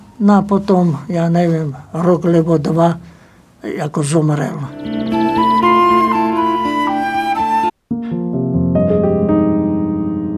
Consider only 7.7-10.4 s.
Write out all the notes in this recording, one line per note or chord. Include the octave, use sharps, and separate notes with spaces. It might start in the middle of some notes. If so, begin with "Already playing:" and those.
A#3
F3
C3
F2
G2 D#5
G#4
G#3
G4
G#3
D#4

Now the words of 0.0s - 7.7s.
no a potom, ja neviem, rok lebo dva, ako zomrel.